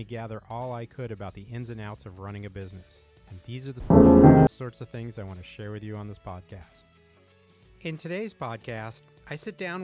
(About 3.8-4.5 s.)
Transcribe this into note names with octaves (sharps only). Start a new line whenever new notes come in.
E2 C#3 F3 A3
C3 D#3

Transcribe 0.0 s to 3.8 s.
gather all I could about the ins and outs of running a business. And these are the